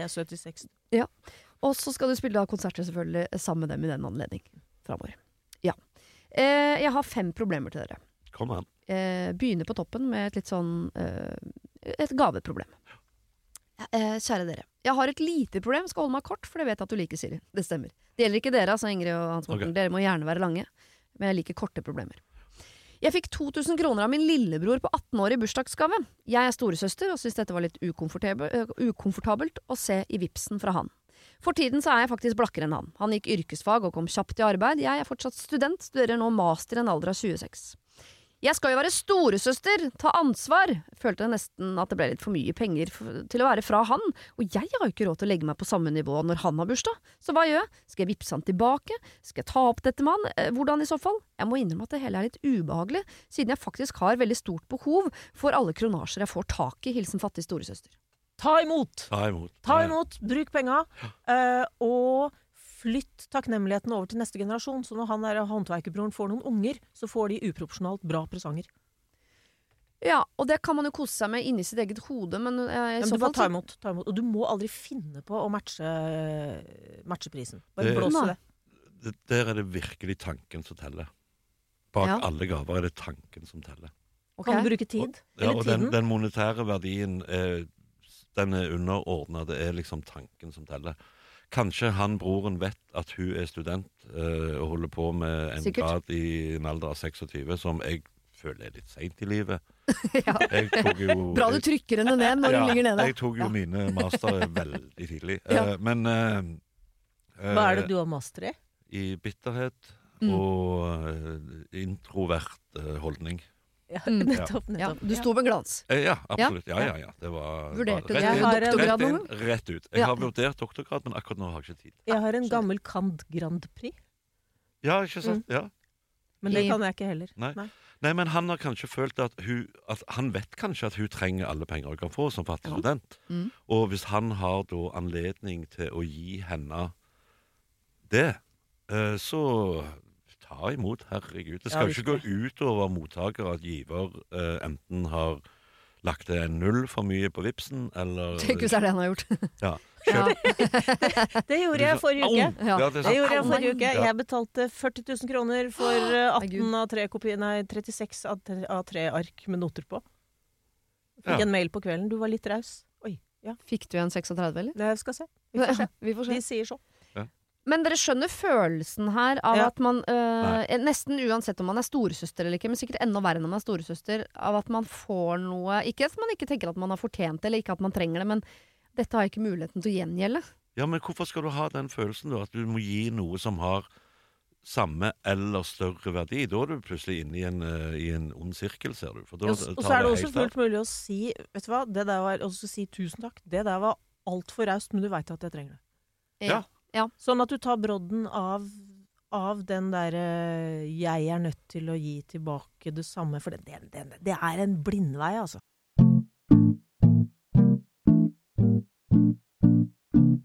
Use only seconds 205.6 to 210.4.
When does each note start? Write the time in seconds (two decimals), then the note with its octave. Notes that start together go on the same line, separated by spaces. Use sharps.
205.99 C3 F3 A3
206.51 A2 E3 A3 D4
207.02 A2 E3 A#3
207.55 C3 E3 G3 A#3
208.07 E3 A3 D4
208.58 A2 G3 A#3
209.11 A#2 F3 A3 D4
209.63 A#2 F3 A#3 D4
210.14 C3 E3 A#3 D4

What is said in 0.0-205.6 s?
er 76. Og så skal du spille da konserter selvfølgelig sammen med dem i den anledning framover. Ja. Uh, jeg har fem problemer til dere. Kom an. Uh, begynner på toppen med et litt sånn eh, Et gaveproblem. Eh, kjære dere. Jeg har et lite problem, skal holde meg kort, for det vet jeg at du liker, Siri. Det stemmer. Det gjelder ikke dere, altså Ingrid og Hans Morten. Okay. Dere må gjerne være lange. Men jeg liker korte problemer. Jeg fikk 2000 kroner av min lillebror på 18 år i bursdagsgave. Jeg er storesøster og syns dette var litt ukomfortabelt, øh, ukomfortabelt å se i vipsen fra han. For tiden så er jeg faktisk blakkere enn han. Han gikk yrkesfag og kom kjapt i arbeid. Jeg er fortsatt student, studerer nå master i en alder av 26. Jeg skal jo være storesøster, ta ansvar. Følte jeg nesten at det ble litt for mye penger til å være fra han, og jeg har jo ikke råd til å legge meg på samme nivå når han har bursdag. Så hva gjør jeg? Skal jeg vippse han tilbake? Skal jeg ta opp dette med han? Eh, Hvordan i så fall? Jeg må innrømme at det hele er litt ubehagelig, siden jeg faktisk har veldig stort behov for alle kronasjer jeg får tak i. Hilsen fattig storesøster. Ta imot! Ta imot. Ta imot, bruk penga, eh, og flytt takknemligheten over til neste generasjon. Så når han der håndverkerbroren får noen unger, så får de uproporsjonalt bra presanger. Ja, og det kan man jo kose seg med inni sitt eget hode, men eh, i Ja, men så du fall ta imot, ta imot. Og du må aldri finne på å matche, matche prisen. Bare blås i det. Det- Der er det virkelig tanken som teller. Bak Ja. alle gaver er det tanken som teller. Okay. Kan du bruke tid? Ja, og den, den monetære verdien er, den er underordna. Det er liksom tanken som teller. Kanskje han broren vet at hun er student eh, og holder på med en Sikkert. grad i en alder av 26, som jeg føler er litt seint i livet. Ja. Jo Bra du trykker henne ned når hun ligger nede. Jeg tok jo Ja. mine mastere veldig tidlig. Ja. Eh, men eh, Hva er det du har master i? I bitterhet Mm. og introvert holdning. Ja, Mm. nettopp, Ja, nettopp. du sto med glans. Eh, ja, absolutt. Ja, ja, ja. Det var Vurderte du doktorgrad nå? noen gang? Rett ut. Jeg har vurdert doktorgrad, men akkurat nå har jeg ikke tid. Jeg har en gammel Cand Grand Prix, Ja, ikke sant? Ja. men det kan jeg ikke heller. Nei. Nei, men han har kanskje følt at hun at Han vet kanskje at hun trenger alle penger hun kan få som fattig student. Mm. Og hvis han har da anledning til å gi henne det, eh, så ta imot, herregud. Det skal jo ikke gå utover mottaker at giver eh, enten har lagt det en null for mye på vipsen, eller Tenk hvis det er det han har gjort. Ja. Ja. Det gjorde jeg forrige uke. Ja. Ja, det Det gjorde jeg forrige uke. Jeg betalte 40 000 kroner for eh, 18 av 3 kopier, nei, 36 av 3, ark med noter på. Fikk en mail på kvelden. Du var litt raus. Oi, ja. Fikk du en 36, eller? Det skal se. Vi får se. Vi får se. De sier så. Men dere skjønner følelsen her av Ja. at man øh, Nesten uansett om man er storesøster eller ikke, men sikkert enda verre når man er storesøster, av at man får noe Ikke at man ikke tenker at man har fortjent det, eller ikke at man trenger det, men dette har jeg ikke muligheten til å gjengjelde. Ja, men hvorfor skal du ha den følelsen, da? At du må gi noe som har samme eller større verdi? Da er du plutselig inne i en, eh, i en ond sirkel, ser du. For da Og og så er det også fullt mulig å si Vet du hva, det der var også si tusen takk. Det der var altfor raust, men du veit at jeg trenger det. Ja. Sånn at du tar brodden av av den derre 'jeg er nødt til å gi tilbake det samme', for det, det, det, det er en blindvei, altså.